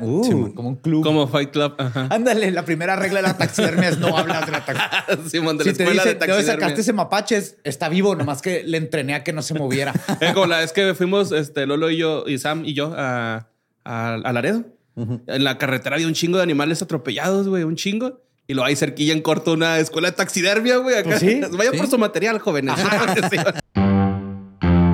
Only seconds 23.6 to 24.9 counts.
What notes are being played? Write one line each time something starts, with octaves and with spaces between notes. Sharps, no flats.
G2
F2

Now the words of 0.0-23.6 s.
Uh, Simón. como un club. Como Fight Club. Ajá. Ándale, la primera regla de la taxidermia es no hablas de la taxidermia. Simón, de la Si te escuela dicen, de ¿de dónde taxidermia. sacaste ese mapache? Está vivo, nomás que le entrené a que no se moviera. Eh, como la vez que fuimos este, Lolo y yo, y Sam y yo a, a, a Laredo. En la carretera había un chingo de animales atropellados, güey, un chingo. Y lo hay cerquilla en corto una escuela de taxidermia, güey. Acá. Pues sí. Vaya Sí. por su material, jóvenes.